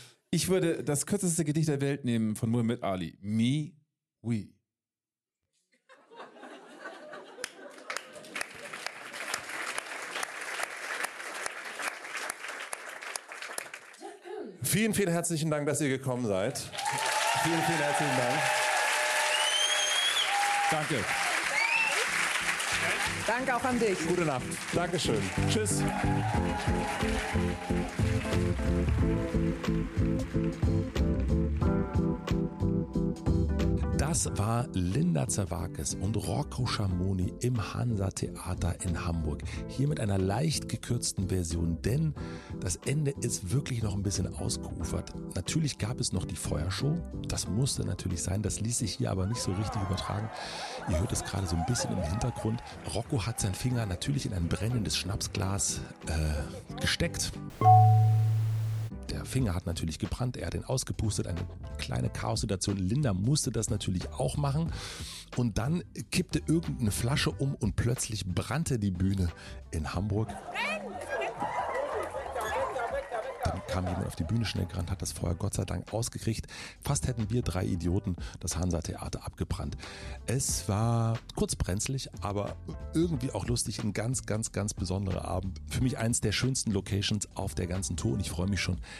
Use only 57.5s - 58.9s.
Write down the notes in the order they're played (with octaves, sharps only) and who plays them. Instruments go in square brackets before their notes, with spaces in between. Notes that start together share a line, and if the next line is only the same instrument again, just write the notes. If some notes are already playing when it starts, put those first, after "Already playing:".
[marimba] A2 F#5